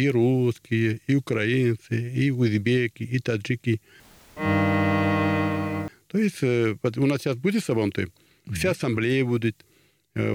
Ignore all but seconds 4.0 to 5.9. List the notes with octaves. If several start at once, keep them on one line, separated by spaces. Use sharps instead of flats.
G2 D#3